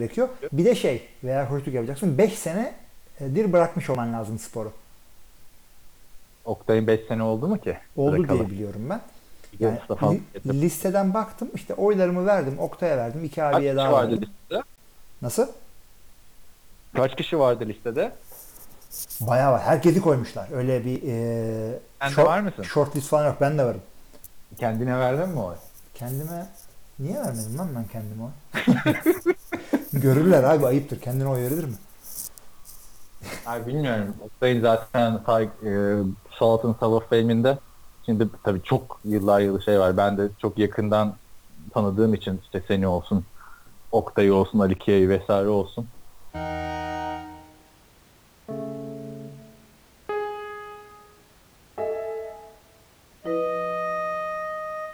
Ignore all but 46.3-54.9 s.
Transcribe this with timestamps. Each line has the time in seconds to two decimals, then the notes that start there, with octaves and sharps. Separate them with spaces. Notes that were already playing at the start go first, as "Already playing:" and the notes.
46.35 E2 D#4 A#4 F#5 G5 A#5
48.48 C#3 A3
50.09 G#4
51.78 A4 D#5 E5 G#5
53.25 F3 E4 B4 D#5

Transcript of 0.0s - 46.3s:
gerekiyor. Bir de şey veya koçluk yapacaksın. 5 senedir bırakmış olman lazım sporu. Oktay'ın 5 sene oldu mu ki? Oldu Bırakalı. diye biliyorum ben. Yani li- listeden baktım. işte oylarımı verdim. Oktay'a verdim. iki Kaç abiye kişi daha vardı verdim. listede? Nasıl? Kaç kişi vardı listede? Bayağı var. Herkesi koymuşlar. Öyle bir e, Sen short, var mısın? short list falan yok. Ben de varım. Kendine verdin mi o? Kendime niye vermedim lan ben kendime o? Görürler abi ayıptır. Kendine oy verilir mi? Abi bilmiyorum. Oktay'ın zaten e, Sultan Hall of Fame'inde şimdi tabii çok yıllar yılı şey var. Ben de çok yakından tanıdığım için işte seni olsun, Oktay olsun, Ali Kiya'yı vesaire olsun.